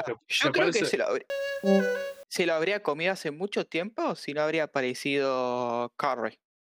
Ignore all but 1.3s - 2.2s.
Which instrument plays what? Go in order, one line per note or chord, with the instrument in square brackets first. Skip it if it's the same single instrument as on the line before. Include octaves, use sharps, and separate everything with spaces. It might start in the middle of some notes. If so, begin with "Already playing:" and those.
Already playing: [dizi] C#5
[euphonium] G3 [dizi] C#5
[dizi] B4
C#5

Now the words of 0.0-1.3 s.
Mira, que, yo creo que se lo, habr-